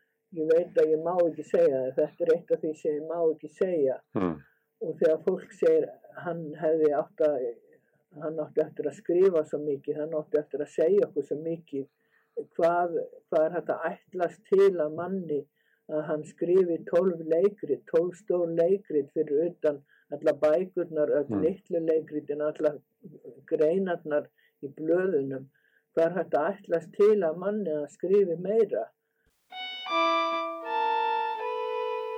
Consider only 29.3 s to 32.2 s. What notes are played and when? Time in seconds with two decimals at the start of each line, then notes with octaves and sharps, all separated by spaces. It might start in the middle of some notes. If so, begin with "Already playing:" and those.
29.53 F#5
29.88 E4 D6
30.64 A#4 A5
31.38 A4 B4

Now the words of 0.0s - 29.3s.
ég veit að ég má ekki segja það, þetta er eitt af því sem ég má ekki segja. mm. Og þegar fólk segir, hann hefði átt að, hann átti eftir að skrifa svo mikið, hann átti eftir að segja okkur svo mikið, hvað, hvað er þetta ætlast til að manni að hann skrifi 12 leikrit, 12 stór leikrit fyrir utan alla bækurnar, öll Mm. litlu leikritin, alla greinarnar í blöðunum. Hvað er þetta ætlast til að manni að skrifi meira?